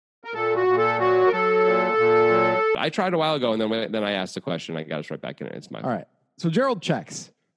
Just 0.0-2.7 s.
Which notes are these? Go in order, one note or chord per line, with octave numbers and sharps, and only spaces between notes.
A#4
A#2 A4
F#4
A#2
A4
F#3 F#4
A#4
F#3 A4
A#2
A#2
F#3